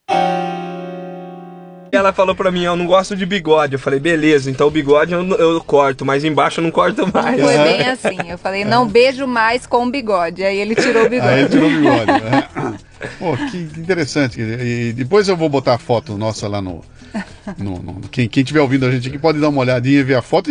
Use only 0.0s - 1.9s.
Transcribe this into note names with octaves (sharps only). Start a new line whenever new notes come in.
F3 C#4 D#4 F#4 G4